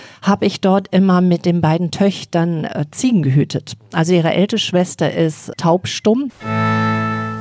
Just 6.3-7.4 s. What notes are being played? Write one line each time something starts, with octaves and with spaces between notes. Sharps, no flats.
A2 E3 A4